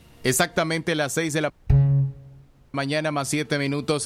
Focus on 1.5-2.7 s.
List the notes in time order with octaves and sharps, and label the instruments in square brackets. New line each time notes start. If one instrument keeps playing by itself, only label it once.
[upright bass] C#3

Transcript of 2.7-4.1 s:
mañana más 7 minutos